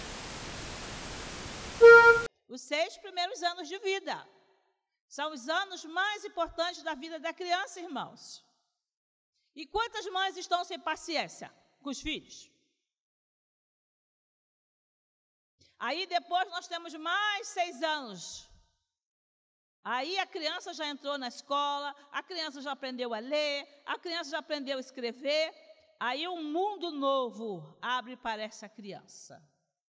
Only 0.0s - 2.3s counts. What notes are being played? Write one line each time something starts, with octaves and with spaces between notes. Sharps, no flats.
A#4